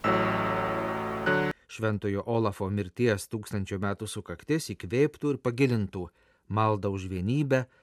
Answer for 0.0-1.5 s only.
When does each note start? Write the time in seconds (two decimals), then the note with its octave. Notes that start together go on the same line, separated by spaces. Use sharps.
0.04 A1 A2 F#3 E6
1.26 D3 F#3 F#6